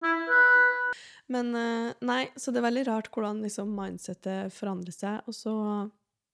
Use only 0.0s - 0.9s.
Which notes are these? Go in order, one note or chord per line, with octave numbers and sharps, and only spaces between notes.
E4
B4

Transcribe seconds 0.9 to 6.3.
Men eh, nei, så det er veldig rart hvordan liksom mindsettet forandrer seg, og så